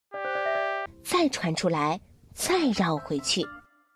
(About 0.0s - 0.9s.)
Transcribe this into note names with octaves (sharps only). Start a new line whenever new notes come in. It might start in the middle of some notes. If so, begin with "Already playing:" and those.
G4 D5
C5
D5
E5
D5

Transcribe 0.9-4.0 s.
再传出来，再绕回去。